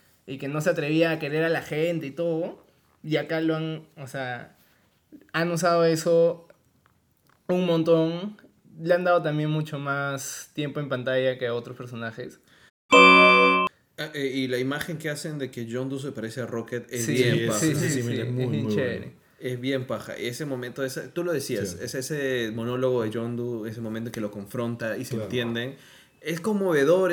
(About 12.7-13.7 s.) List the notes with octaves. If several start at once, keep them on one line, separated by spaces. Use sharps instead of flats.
F#3 C#4 B4 D#5 C6 D6 E7 G7